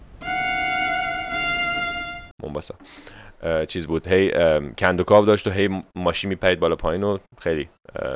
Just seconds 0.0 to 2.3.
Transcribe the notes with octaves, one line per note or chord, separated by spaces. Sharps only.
F5 F#5
F5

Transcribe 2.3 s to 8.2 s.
مامبوسا. چیز بود. هی کندوکاو داشت و هی ماشین میپرید بالا پایین و خیلی